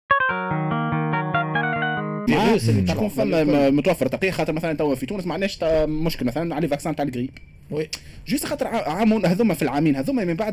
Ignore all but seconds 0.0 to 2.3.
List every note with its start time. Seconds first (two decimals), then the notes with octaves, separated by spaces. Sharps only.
0.11 C#5
0.20 C5
0.29 F#3 A#4
0.51 D#3
0.71 A#3
0.92 D#3
1.13 F#3 A#4
1.34 D#3 F5
1.55 A#3 G#5
1.63 F#5
1.73 D#3 F5
1.82 F#5
1.97 G#3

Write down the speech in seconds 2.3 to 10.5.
معاه تكون فما متوفر تقي خاطر مثلا توا في تونس ما عندناش مشكل. مثلا على vaccin تاع ال grippe oui. juste خاطر عام هذوما في العامين هذوما من بعد